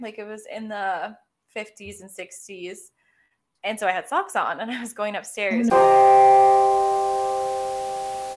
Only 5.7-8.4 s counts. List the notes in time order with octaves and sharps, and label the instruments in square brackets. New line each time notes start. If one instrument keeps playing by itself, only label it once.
[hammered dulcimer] G4 C5 D#5 A#5